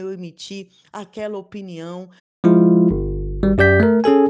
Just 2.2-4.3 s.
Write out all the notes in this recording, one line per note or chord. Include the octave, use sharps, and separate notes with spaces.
F3 G#3 E4 F4
G1
G#1 G3
F#2 G4 D5 G6 B6
A3 A#4
C#4 G#4 A4 G#5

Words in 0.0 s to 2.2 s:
eu emitir aquela opinião